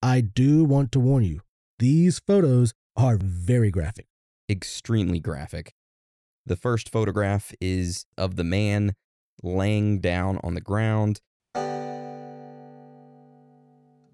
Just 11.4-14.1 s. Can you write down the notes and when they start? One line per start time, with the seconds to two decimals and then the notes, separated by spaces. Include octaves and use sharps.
11.55 D3 B3 D4 G4